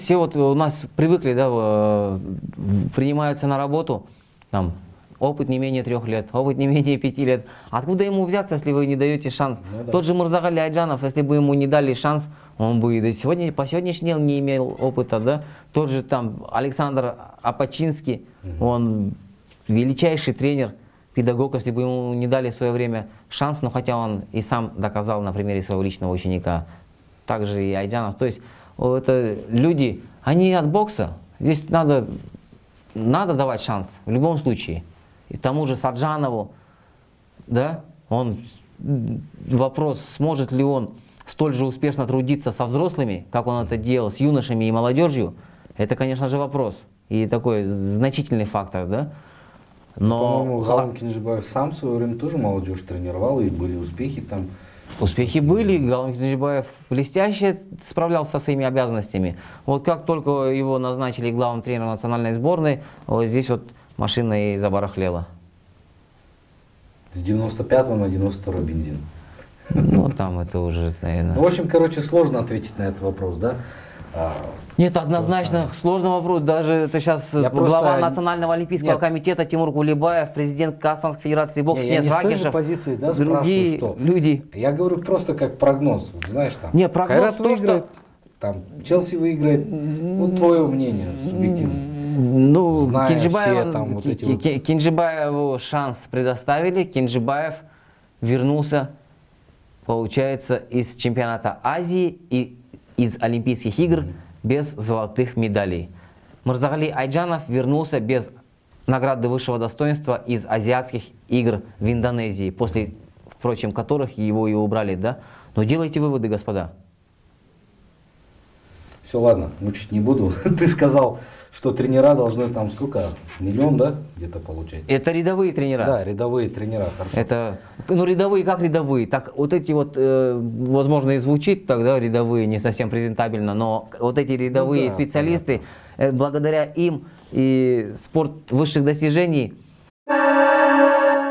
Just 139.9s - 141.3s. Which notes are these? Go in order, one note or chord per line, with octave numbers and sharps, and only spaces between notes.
C#4 D#4 C#5 D5 A5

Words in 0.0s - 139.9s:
Все вот у нас привыкли, да, в- принимаются на работу, там, опыт не менее трех лет, опыт не менее пяти лет. Откуда ему взяться, если вы не даете шанс? Ну да. Тот же Мурзагали Айджанов, если бы ему не дали шанс, он бы и до сегодня, по сегодняшний день не имел опыта, да? Тот же там Александр Апачинский, он величайший тренер, педагог, если бы ему не дали в свое время шанс, но хотя он и сам доказал на примере своего личного ученика, также и Айджанов. То есть это люди, они от бокса. Здесь надо, надо давать шанс в любом случае. И тому же Саджанову, да, Он вопрос, сможет ли он столь же успешно трудиться со взрослыми, как он это делал с юношами и молодежью, это, конечно же, вопрос. И такой значительный фактор, да? Но... По-моему, Галам Кинжибаев сам в свое время тоже молодежь тренировал, и были успехи там. Успехи были, Галам Кинжибаев блестяще справлялся со своими обязанностями. Вот как только его назначили главным тренером национальной сборной, вот здесь вот машина и забарахлела. С 95 на 92 бензин. Ну, там это уже, наверное... Ну, в общем, короче, сложно ответить на этот вопрос, да? А, Нет, однозначно просто... сложный вопрос. Даже это сейчас я глава просто... Национального олимпийского Нет. комитета Тимур Кулебаев, президент Казахстанской Федерации бокса Нет, я не же позиции, да, другие что. люди. Я говорю просто как прогноз. Знаешь, там, Нет, прогноз Кайрат то, выиграет, что... там, Челси выиграет. Вот твое мнение субъективно. Ну, Кинжибаев, там, вот эти вот... Кинжибаеву шанс предоставили. Кинжибаев вернулся, получается, из чемпионата Азии и из Олимпийских игр без золотых медалей. Мурзагали Айджанов вернулся без награды высшего достоинства из азиатских игр в Индонезии, после, впрочем, которых его и убрали, да? Но делайте выводы, господа. Все, ладно, мучить не буду. Ты сказал, что тренера должны там сколько, миллион, да, где-то получать? Это рядовые тренера. Да, рядовые тренера, хорошо. Это, ну рядовые как рядовые, так вот эти вот, э, возможно и звучит тогда рядовые не совсем презентабельно, но вот эти рядовые ну, да, специалисты, э, благодаря им и спорт высших достижений